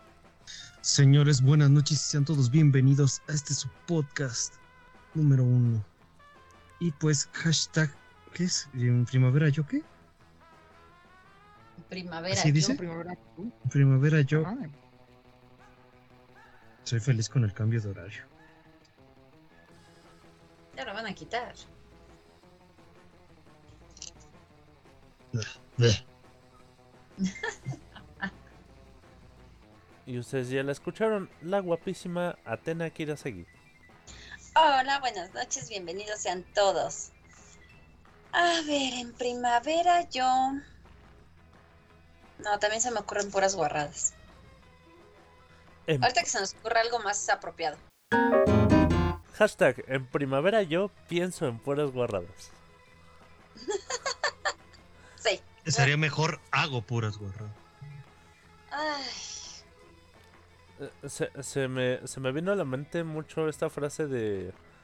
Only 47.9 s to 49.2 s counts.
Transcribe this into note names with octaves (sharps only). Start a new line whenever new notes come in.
A#3 C4 A#5 F#6 G#6
G4 C#5 D#5
F2 A2 F3 G3 G#3
G1 E2 G3 C4 D#4
D3 F3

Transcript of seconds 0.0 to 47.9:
Señores, buenas noches y sean todos bienvenidos a este su podcast número uno. Y pues, hashtag, ¿qué es? ¿En primavera yo qué? Primavera. ¿Así yo. dice? Primavera tú. Primavera yo Ah, soy feliz con el cambio de horario. Ya lo van a quitar. Y ustedes ya la escucharon, la guapísima Atena Kirasegi. Hola, buenas noches, bienvenidos sean todos. A ver, en primavera yo. No, también se me ocurren puras guarradas. En- Ahorita que se nos ocurra algo más apropiado.